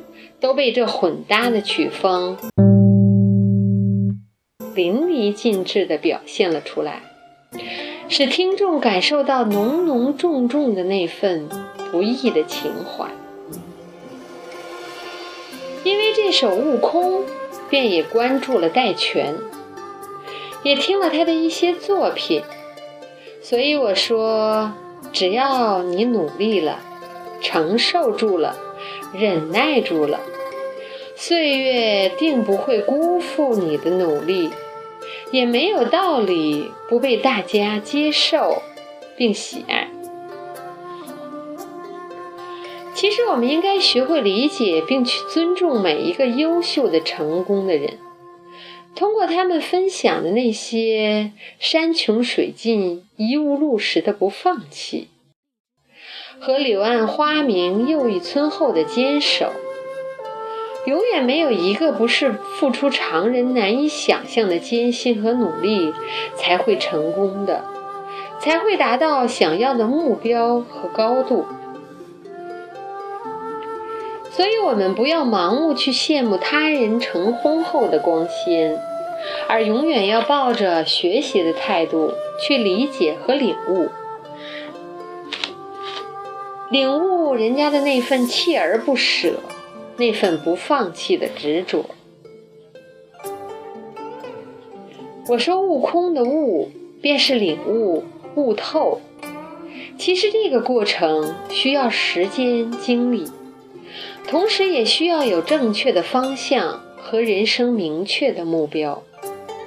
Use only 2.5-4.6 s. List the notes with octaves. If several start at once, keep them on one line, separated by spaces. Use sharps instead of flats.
A2 G3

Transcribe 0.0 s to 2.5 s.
都被这混搭的曲风